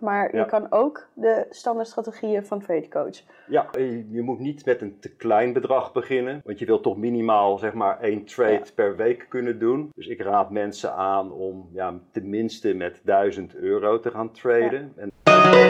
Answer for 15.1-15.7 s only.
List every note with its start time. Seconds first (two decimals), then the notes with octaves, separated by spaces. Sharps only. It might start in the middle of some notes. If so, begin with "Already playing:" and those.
15.27 F#3 D#5
15.44 F#3
15.53 B4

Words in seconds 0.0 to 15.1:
maar je kan ook de standaard strategieën van Trade Coach. Ja, je, je moet niet met een te klein bedrag beginnen, want je wilt toch minimaal zeg maar één trade per week kunnen doen. Dus ik raad mensen aan om ja, tenminste met 1000 euro te gaan traden en